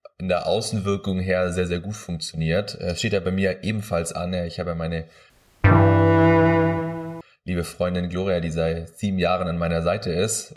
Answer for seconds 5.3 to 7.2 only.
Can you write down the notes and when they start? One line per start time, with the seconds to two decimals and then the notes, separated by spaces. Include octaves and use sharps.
5.64 G2 E3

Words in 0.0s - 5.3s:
in der Außenwirkung her sehr, sehr gut funktioniert. Es steht ja bei mir ebenfalls an. Ja, ich habe ja meine